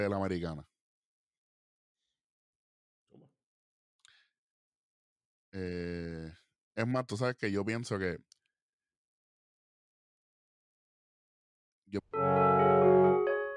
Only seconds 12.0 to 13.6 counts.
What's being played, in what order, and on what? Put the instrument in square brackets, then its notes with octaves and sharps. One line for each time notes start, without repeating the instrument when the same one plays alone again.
[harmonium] F#2 C#3 F#3 C#4 [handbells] A4
[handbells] A4
G#4
F#4
G#4
C#5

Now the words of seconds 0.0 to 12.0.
de la americana. Eh, es más, tú sabes que yo pienso que. Yo